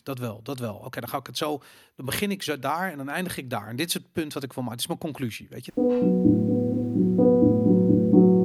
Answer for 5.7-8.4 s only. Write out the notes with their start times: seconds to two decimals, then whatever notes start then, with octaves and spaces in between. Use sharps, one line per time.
5.77 B3
6.02 F#3
6.25 A2
6.48 B3
6.72 B3
6.95 F#3
7.18 B3
7.42 A2
7.66 F#3
7.89 A2
8.13 F#3